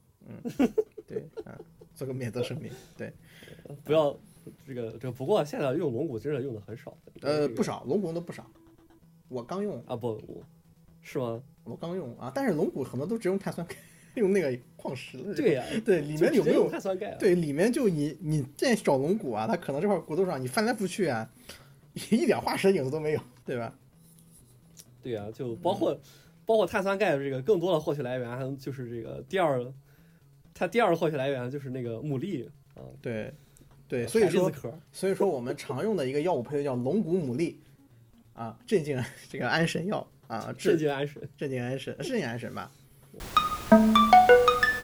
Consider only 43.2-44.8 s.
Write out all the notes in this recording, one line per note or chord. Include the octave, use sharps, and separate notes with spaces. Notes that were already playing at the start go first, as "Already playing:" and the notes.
D#6
A3
D6
F#5
B4
D#6
A6